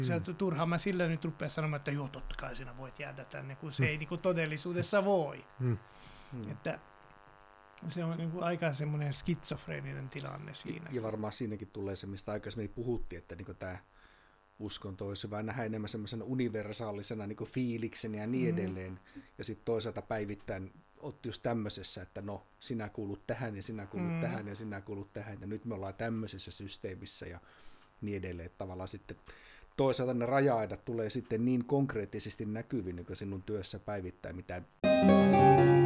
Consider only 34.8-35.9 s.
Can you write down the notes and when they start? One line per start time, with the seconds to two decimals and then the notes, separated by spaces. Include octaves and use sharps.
34.84 C4 D#5
35.02 G3
35.09 C#5
35.21 C#3
35.33 G4
35.39 C#3
35.58 C#3 F4